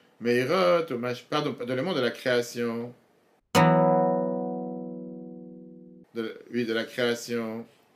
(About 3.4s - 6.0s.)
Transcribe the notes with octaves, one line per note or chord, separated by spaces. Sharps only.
E3 F#3 B3